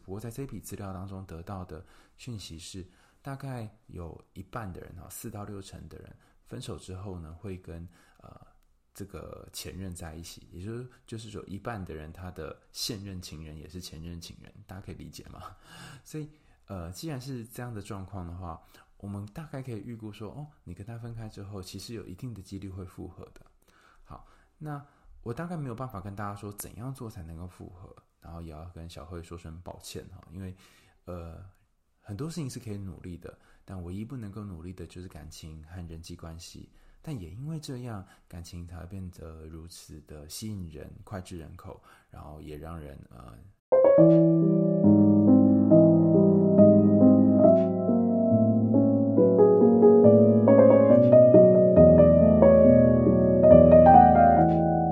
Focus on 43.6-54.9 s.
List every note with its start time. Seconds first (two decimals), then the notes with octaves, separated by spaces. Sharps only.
43.72 C5
43.84 C#5
43.98 E3 D5
44.42 G3
44.84 G#2
45.27 C4
45.70 E3 D#5
46.14 G3
46.58 G#2 D#5
47.01 C4
47.39 D#5
47.44 F#3 E5
47.88 A#3
48.31 A2
48.74 C#4
49.17 F#3 B4
49.38 G#4
49.61 A#3 G#4
49.82 G#4
50.03 A2 D5
50.47 C#4 C#5
50.58 C5
50.70 C#5
50.90 B2 D5
51.12 D#5
51.34 F#3 D#5
51.55 D#5
51.76 E2 D#5
51.98 D5
52.21 A3
52.42 C#5
52.64 B2
53.06 F#3
53.43 D#5
53.50 E2 D5
53.71 D#5
53.86 G5
53.93 A3 F#5
54.15 F5
54.37 E3 F#5